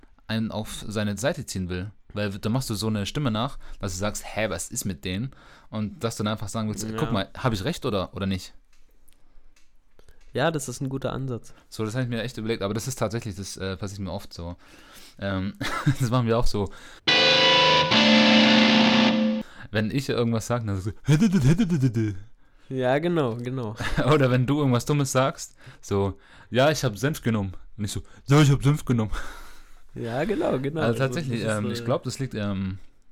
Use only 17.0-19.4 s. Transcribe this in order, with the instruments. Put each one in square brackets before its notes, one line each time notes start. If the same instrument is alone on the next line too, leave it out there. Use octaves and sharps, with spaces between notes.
[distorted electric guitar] D#2 B4 [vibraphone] A4 C5
[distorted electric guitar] B1 D4 [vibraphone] A3 C5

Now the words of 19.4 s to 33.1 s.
wenn ich irgendwas sage, dann so. Ja, genau, genau. oder wenn du irgendwas Dummes sagst, so, ja, ich habe Senf genommen. Und ich so, ja, ich habe Senf genommen. Ja, genau, genau. Also tatsächlich, das ist, ähm, äh, ich glaube, das liegt, ähm,